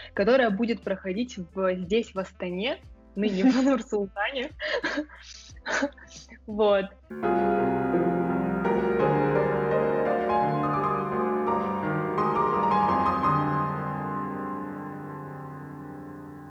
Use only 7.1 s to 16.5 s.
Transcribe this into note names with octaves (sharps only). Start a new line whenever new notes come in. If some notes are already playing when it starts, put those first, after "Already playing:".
Already playing: D2
C2 F4 G#4
C3
F3
C2
D2 G4 A#4
D3 G#4 C5
G3 A#4 D5
D2 C5 D#5
D2 D5 F5
G#5 C6
D3
D#6
G3 D6
C6 D#6
D2
G2 A#5 D6
D#3
G#3 C6 D#6
A#5 D6
G2
A#5
G#5 C6
F2 G#5 C6
C6 D#6
D3 C6 D#6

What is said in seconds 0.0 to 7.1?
которая будет проходить в, здесь, в Астане, ныне в Нур-Султане. Вот.